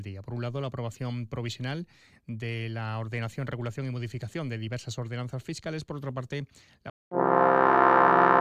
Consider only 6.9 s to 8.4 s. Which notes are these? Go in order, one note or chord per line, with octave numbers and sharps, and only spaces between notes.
C2 C3 F3